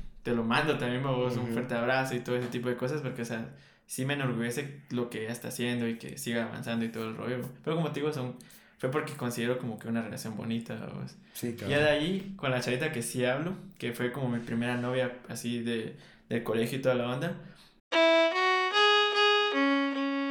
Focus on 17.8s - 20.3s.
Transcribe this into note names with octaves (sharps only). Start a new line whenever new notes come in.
E4
F#4
G#4
G#4
C#4
C#4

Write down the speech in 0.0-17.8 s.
te lo mando también, vos, un fuerte abrazo y todo ese tipo de cosas, porque, o sea, sí me enorgullece lo que ella está haciendo y que siga avanzando y todo el rollo. Pero como te digo, son, fue porque considero como que una relación bonita. ¿vos? Sí, claro. Y de ahí, con la chavita que sí hablo, que fue como mi primera novia así de, del colegio y toda la onda,